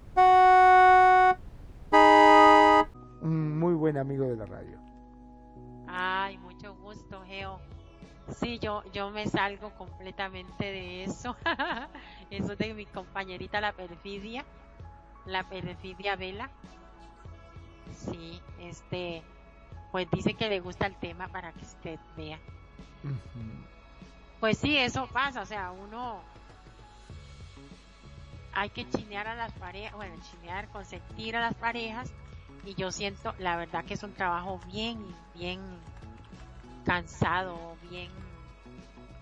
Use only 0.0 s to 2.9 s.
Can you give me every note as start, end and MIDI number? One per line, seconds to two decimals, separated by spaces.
0.17 1.31 66
0.17 1.31 78
1.93 2.80 63
1.93 2.80 68
1.93 2.80 83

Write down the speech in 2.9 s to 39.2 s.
Un muy buen amigo de la radio. Ay, mucho gusto, Geo. Sí, yo, yo me salgo completamente de eso. eso de mi compañerita la perfidia, la perfidia Vela. Sí, este, pues dice que le gusta el tema para que usted vea. Pues sí, eso pasa, o sea, uno hay que chinear a las parejas, bueno, chinear, consentir a las parejas y yo siento, la verdad que es un trabajo bien, bien cansado, bien